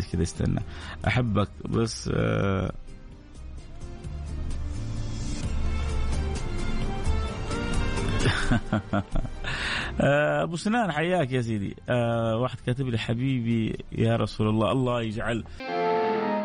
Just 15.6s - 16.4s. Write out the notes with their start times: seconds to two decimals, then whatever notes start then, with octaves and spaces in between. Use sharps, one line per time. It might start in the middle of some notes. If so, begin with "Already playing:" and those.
Already playing: C4
15.68 F4 A4
15.86 B2
16.03 G#3
16.21 D#4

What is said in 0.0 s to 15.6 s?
كذا يستنى. أحبك بس آه آه، أبو سنان حياك يا سيدي. آه واحد كاتب لي حبيبي يا رسول الله الله يجعل